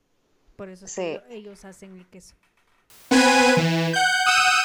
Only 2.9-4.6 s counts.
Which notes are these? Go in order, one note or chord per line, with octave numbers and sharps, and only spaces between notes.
B3 C4 B4 G#5 D#7
E3
F#5 G6
F#5 D#6 E6 G6 D#7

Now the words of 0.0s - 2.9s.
Por eso Sí. ellos hacen el queso.